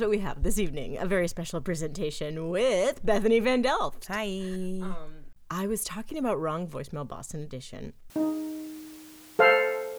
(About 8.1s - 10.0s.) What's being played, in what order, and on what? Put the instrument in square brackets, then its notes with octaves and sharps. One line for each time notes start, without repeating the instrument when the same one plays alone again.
[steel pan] D#4
A4 C5 F5